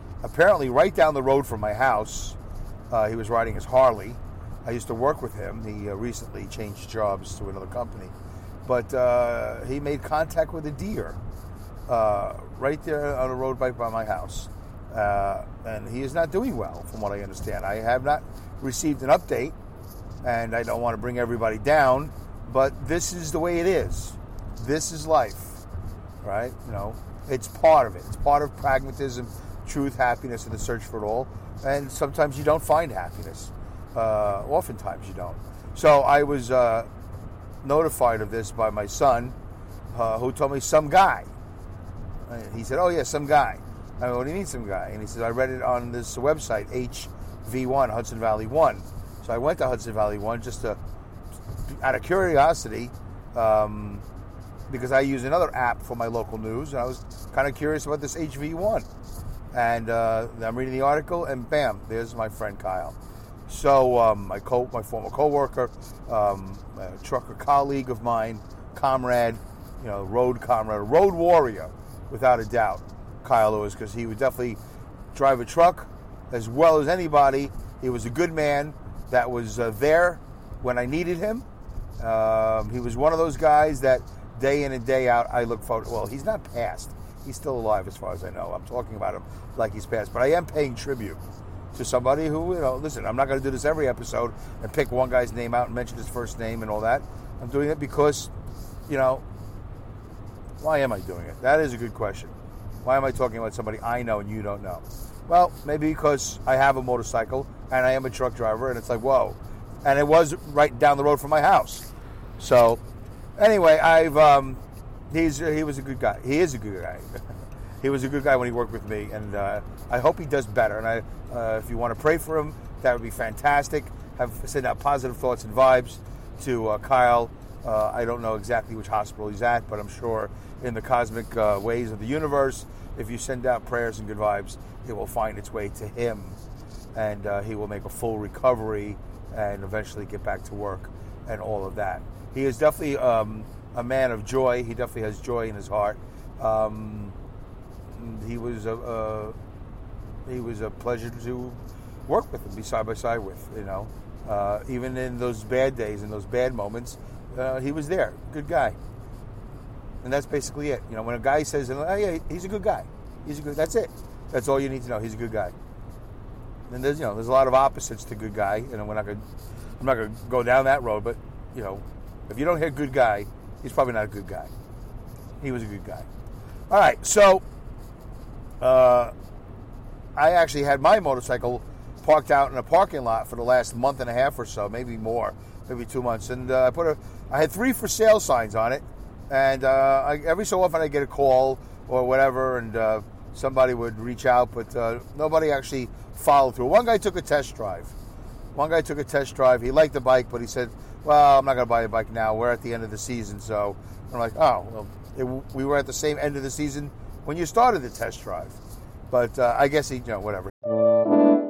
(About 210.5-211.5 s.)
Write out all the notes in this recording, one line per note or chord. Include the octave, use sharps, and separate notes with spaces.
A2 D5
G#3 A3 B3 D4 E4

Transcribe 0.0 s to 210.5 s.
apparently right down the road from my house. Uh, he was riding his Harley. I used to work with him. He uh, recently changed jobs to another company, but uh, he made contact with a deer uh, right there on a road bike by my house, uh, and he is not doing well, from what I understand. I have not received an update, and I don't want to bring everybody down, but this is the way it is. This is life, right? You know, it's part of it. It's part of pragmatism, truth, happiness, and the search for it all. And sometimes you don't find happiness. Uh, oftentimes you don't. So I was uh, notified of this by my son, uh, who told me some guy. And he said, "Oh yeah, some guy." I mean, what do you mean, some guy? And he says, "I read it on this website, HV1, Hudson Valley One." So I went to Hudson Valley One just to, out of curiosity, um, because I use another app for my local news, and I was kind of curious about this HV1. And uh, I'm reading the article, and bam, there's my friend Kyle. So um, my co, my former coworker, um, trucker colleague of mine, comrade, you know, road comrade, road warrior, without a doubt, Kyle Lewis, because he would definitely drive a truck as well as anybody. He was a good man that was uh, there when I needed him. Um, he was one of those guys that day in and day out I look forward. Well, he's not passed. He's still alive as far as I know. I'm talking about him like he's passed, but I am paying tribute to somebody who, you know, listen, I'm not going to do this every episode and pick one guy's name out and mention his first name and all that. I'm doing it because, you know, why am I doing it? That is a good question. Why am I talking about somebody I know and you don't know? Well, maybe because I have a motorcycle and I am a truck driver, and it's like, whoa. And it was right down the road from my house. So, anyway, I've um, he's he was a good guy. He is a good guy. he was a good guy when he worked with me, and uh, I hope he does better. And I, uh, if you want to pray for him, that would be fantastic. Have send out positive thoughts and vibes to uh, Kyle. Uh, I don't know exactly which hospital he's at, but I'm sure in the cosmic uh, ways of the universe, if you send out prayers and good vibes, it will find its way to him, and uh, he will make a full recovery and eventually get back to work and all of that. He is definitely um, a man of joy. He definitely has joy in his heart. Um, he was a, a, he was a pleasure to work with and be side by side with. You know, uh, even in those bad days and those bad moments, uh, he was there. Good guy. And that's basically it. You know, when a guy says, "Oh yeah, he's a good guy," he's a good. That's it. That's all you need to know. He's a good guy. And there's you know there's a lot of opposites to good guy, and we're not gonna I'm not to go down that road, but you know, if you don't hear good guy, he's probably not a good guy. He was a good guy. All right, so uh, I actually had my motorcycle parked out in a parking lot for the last month and a half or so, maybe more, maybe two months, and uh, I put a. I had three for sale signs on it, and uh, I, every so often I get a call or whatever, and uh, somebody would reach out, but uh, nobody actually followed through. One guy took a test drive. One guy took a test drive. He liked the bike, but he said, "Well, I'm not going to buy a bike now. We're at the end of the season." So I'm like, "Oh, well, it, we were at the same end of the season when you started the test drive." But uh, I guess he, you know, whatever.